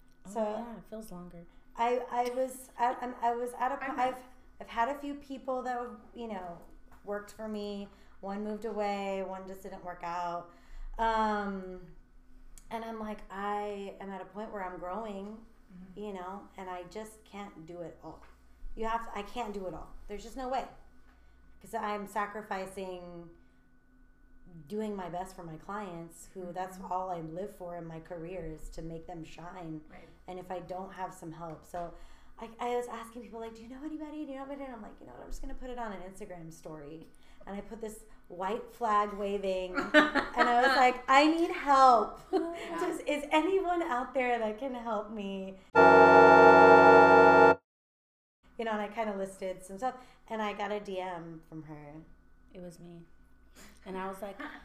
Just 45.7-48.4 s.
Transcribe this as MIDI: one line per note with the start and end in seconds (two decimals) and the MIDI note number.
45.75 47.51 42
45.75 47.51 52
45.75 47.51 70
45.75 47.51 81